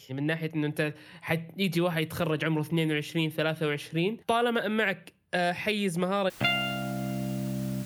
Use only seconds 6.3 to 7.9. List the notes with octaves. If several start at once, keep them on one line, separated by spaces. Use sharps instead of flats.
C2 F5